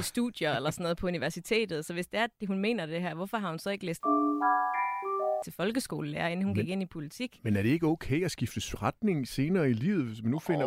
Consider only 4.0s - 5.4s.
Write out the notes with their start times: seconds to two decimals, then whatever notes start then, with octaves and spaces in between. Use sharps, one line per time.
4.03 D4 G#4 E5 F5 C#6 D6
4.40 F#5 G#5 B5 D6 F6 G#6
4.74 G5 B5 A6 A#6 C7 D7
5.02 G4 D6
5.19 D#5 F#5 G5